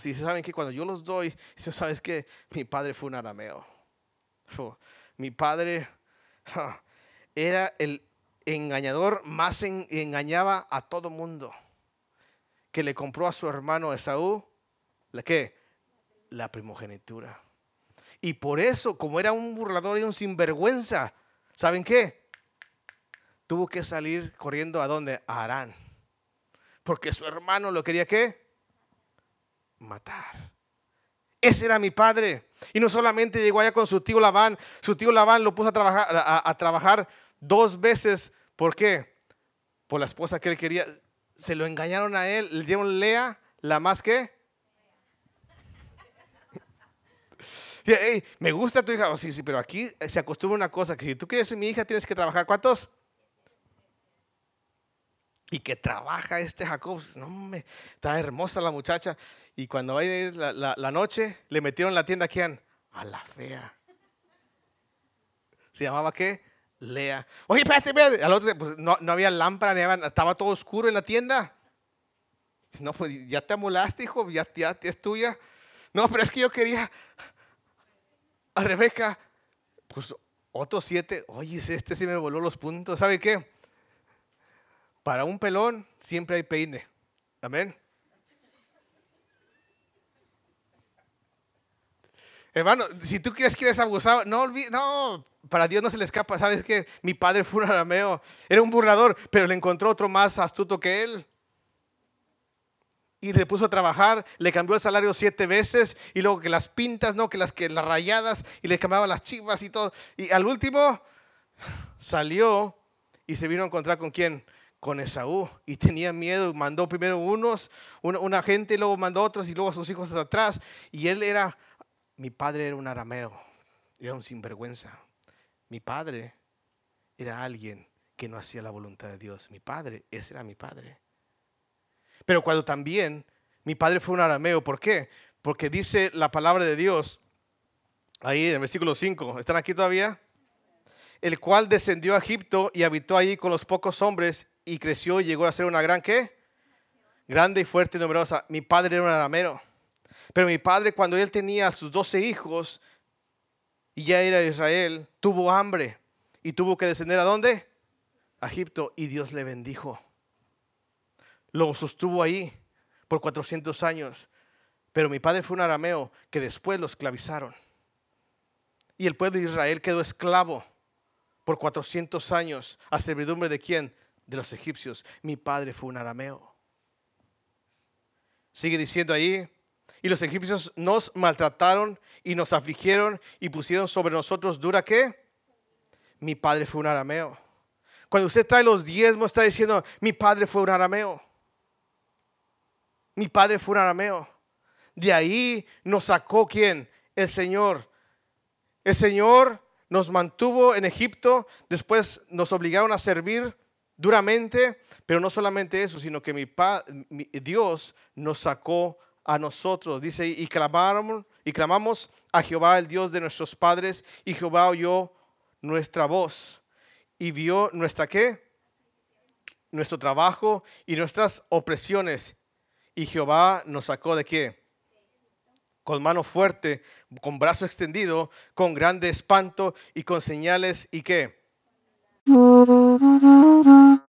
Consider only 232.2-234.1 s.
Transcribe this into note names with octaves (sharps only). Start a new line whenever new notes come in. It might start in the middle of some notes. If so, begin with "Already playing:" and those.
C#4
B3
B3
C#4
C#4
D#4
C#4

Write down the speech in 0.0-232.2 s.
Y saben que cuando yo los doy, sabes que mi padre fue un arameo. mi padre era el, engañador más engañaba a todo mundo. Que le compró a su hermano Esaú, ¿la qué? La primogenitura. Y por eso, como era un burlador y un sinvergüenza, ¿saben qué? Tuvo que salir corriendo a dónde? A Arán. Porque su hermano lo quería qué? Matar. Ese era mi padre. Y no solamente llegó allá con su tío Labán, su tío Labán lo puso a trabajar, a trabajar dos veces ¿Por qué? Por la esposa que él quería. Se lo engañaron a él, le dieron Lea, la más que. me gusta tu hija. Oh, sí, sí, pero aquí se acostumbra una cosa, que si tú quieres ser mi hija tienes que trabajar. ¿Cuántos? Y que trabaja este Jacob. No, me, está hermosa la muchacha. Y cuando va a ir la, la, noche, le metieron la tienda a quién? A la fea. ¿Se llamaba qué? Lea. Oye, espérate, espérate. Al otro, pues, no, había lámpara, estaba todo oscuro en la tienda. No, pues ya te amolaste, hijo, ya, ya, es tuya. No, pero es que yo quería a Rebeca. Pues otros siete. Oye, este sí me voló los puntos. ¿Sabe qué? Para un pelón siempre hay peine. Amén. Hermano, si tú crees que eres abusado, no olvides, no, para Dios no se le escapa. Sabes que mi padre fue un arameo, era un burlador, pero le encontró otro más astuto que él. Y le puso a trabajar, le cambió el salario siete veces, y luego que las pintas, no, que las, que las rayadas, y le cambiaba las chivas y todo. Y al último salió y se vino a encontrar con quién? Con Esaú. Y tenía miedo, mandó primero unos, una, gente, y luego mandó otros, y luego sus hijos atrás. Y él era, mi padre era un arameo, era un sinvergüenza. Mi padre era alguien que no hacía la voluntad de Dios. Mi padre, ese era mi padre. Pero cuando también mi padre fue un arameo, ¿por qué? Porque dice la palabra de Dios, ahí en el versículo 5, ¿están aquí todavía? El cual descendió a Egipto y habitó allí con los pocos hombres y creció y llegó a ser una gran qué? Grande y fuerte y numerosa. Mi padre era un arameo. Pero mi padre cuando él tenía sus doce hijos, y ya era Israel, tuvo hambre y tuvo que descender a dónde? A Egipto y Dios le bendijo. Lo sostuvo ahí por 400 años. Pero mi padre fue un arameo que después lo esclavizaron. Y el pueblo de Israel quedó esclavo por 400 años a servidumbre de quién? De los egipcios. Mi padre fue un arameo. Sigue diciendo ahí, y los egipcios nos maltrataron y nos afligieron y pusieron sobre nosotros dura qué? Mi padre fue un arameo. Cuando usted trae los diezmos está diciendo, mi padre fue un arameo. Mi padre fue un arameo. De ahí nos sacó quién? El Señor. El Señor nos mantuvo en Egipto, después nos obligaron a servir duramente, pero no solamente eso, sino que mi, Dios nos sacó a nosotros. Dice, y clamamos, y clamamos a Jehová, el Dios de nuestros padres, y Jehová oyó nuestra voz y vio nuestra qué? Nuestro trabajo y nuestras opresiones. Y Jehová nos sacó de qué? Con mano fuerte, con brazo extendido, con grande espanto y con señales y qué?